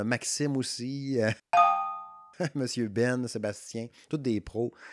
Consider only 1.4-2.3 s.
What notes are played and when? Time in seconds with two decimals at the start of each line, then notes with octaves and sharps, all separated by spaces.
1.53 F5 G5 A5 D#6